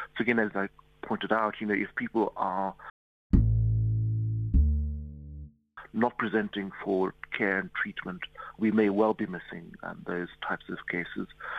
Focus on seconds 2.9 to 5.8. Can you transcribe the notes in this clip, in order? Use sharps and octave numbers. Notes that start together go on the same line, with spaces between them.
A1
D2